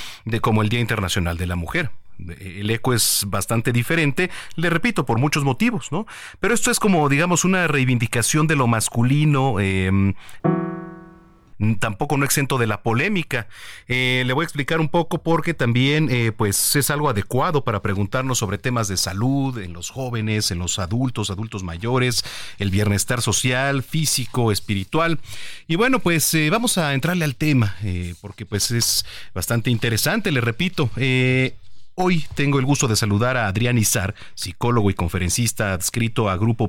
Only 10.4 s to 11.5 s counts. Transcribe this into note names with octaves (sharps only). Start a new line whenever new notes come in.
E3 F#3